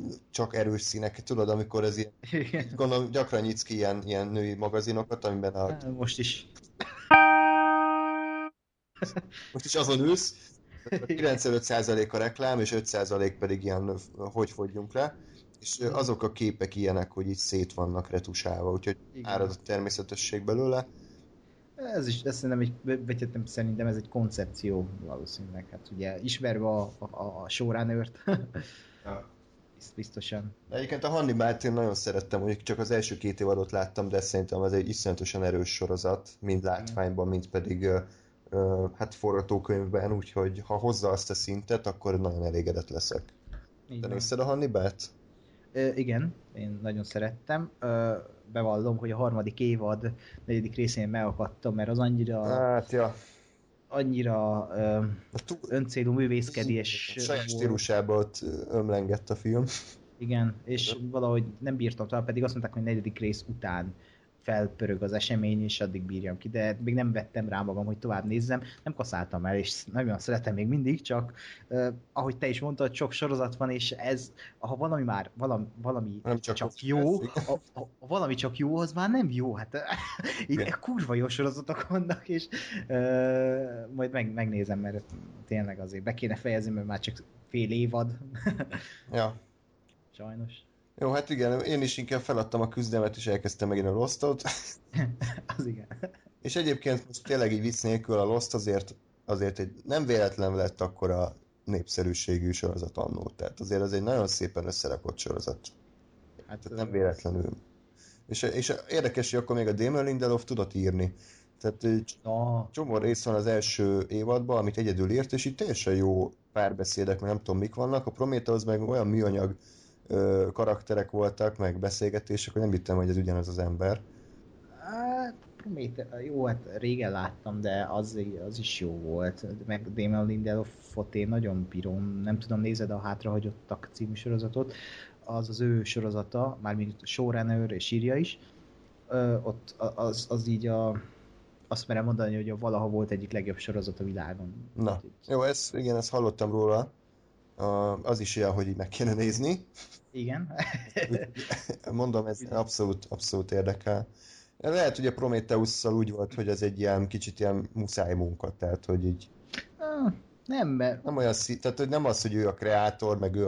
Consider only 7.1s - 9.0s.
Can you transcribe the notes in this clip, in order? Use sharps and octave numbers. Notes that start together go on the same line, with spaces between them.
D#4 G5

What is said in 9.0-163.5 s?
most is azon ülsz, 95% a reklám, és 5% pedig ilyen, hogy fogyjunk le, és azok a képek ilyenek, hogy így szét vannak retusálva, úgyhogy Igen. árad a természetesség belőle. Ez is, ez szerintem, egy, nem szerintem ez egy koncepció valószínűleg. Hát ugye ismerve a, a, a showrunnert, bizt- biztosan. De Egyébként a Hannibalt én nagyon szerettem, mondjuk csak az első két évadot láttam, de szerintem ez egy iszonyatosan erős sorozat, mind látványban, mind pedig ö, ö, hát forgatókönyvben, úgyhogy ha hozza azt a szintet, akkor nagyon elégedett leszek. Így Te nézted a Hannibalt? Ö, igen, én nagyon szerettem. Ö, bevallom, hogy a harmadik évad negyedik részén megakadtam, mert az annyira, Hát, ja. annyira ö, öncélú művészkedés saját volt. stílusába ott ömlengett a film. Igen, és valahogy nem bírtam tovább, pedig azt mondták, hogy negyedik rész után felpörög az esemény, és addig bírjam ki, de még nem vettem rá magam, hogy tovább nézzem, nem kaszáltam el, és nagyon szeretem még mindig, csak uh, ahogy te is mondtad, sok sorozat van, és ez, ha valami már, valami, valami Nem csak csak jó, a, a, a, valami csak jó, az már nem jó, hát Igen. kurva jó sorozatok vannak, és uh, majd meg, megnézem, mert tényleg azért be kéne fejezni, mert már csak fél évad, Ja. sajnos. Jó, hát igen, én is inkább feladtam a küzdelmet, és elkezdtem megint a Lostot. az igen. És egyébként most tényleg így vicc nélkül a Lost azért, azért egy nem véletlen lett akkora népszerűségű sorozat annó. Tehát azért az egy nagyon szépen összerakott sorozat. Hát, Tehát nem véletlenül. És, és érdekes, hogy akkor még a Damon Lindelof tudott írni. Tehát egy csomó rész van az első évadban, amit egyedül írt, és itt teljesen jó párbeszédek, meg nem tudom mik vannak. A Prometheus meg olyan műanyag ö, karakterek voltak, meg beszélgetések, hogy nem hittem, hogy ez ugyanaz az ember. Hát, Prométe, jó, hát régen láttam, de az, az is jó volt. Meg Damon Lindelofot én nagyon bírom. Nem tudom, nézed a Hátrahagyottak című sorozatot. Az az ő sorozata, mármint showrunner és írja is. Ö, ott az, az így a azt merem mondani, hogy a valaha volt egyik legjobb sorozat a világon. Na, jó, ez, igen, ezt hallottam róla. Az is ilyen, hogy így meg kéne nézni. Igen. Mondom, ez abszolút, abszolút érdekel. Lehet, hogy a Prometheus-szal úgy volt, hogy ez egy ilyen kicsit ilyen muszáj munka, tehát hogy így nem, mert nem olyan szí- tehát hogy nem az, hogy ő a kreátor, meg ő